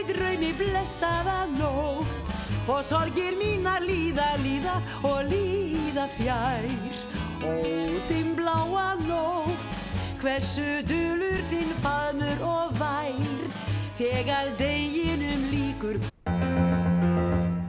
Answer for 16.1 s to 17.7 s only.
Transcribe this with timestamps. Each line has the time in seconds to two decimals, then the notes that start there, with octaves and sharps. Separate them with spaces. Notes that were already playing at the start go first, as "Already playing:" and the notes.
16.26 F2
16.42 C4
16.56 F2
16.72 F2
16.86 F2
17.02 F3
17.17 F2
17.32 F2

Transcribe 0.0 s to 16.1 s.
draumi blessaða nótt. Og sorgir mínar líða, líða og líða fjær. Ótim bláa nótt Hversu dulur þinn faðmur og vær. Þegar deginum líkur